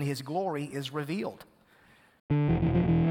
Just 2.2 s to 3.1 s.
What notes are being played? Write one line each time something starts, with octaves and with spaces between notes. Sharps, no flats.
D3
E1 E3
E3
E1
F3
E1 E3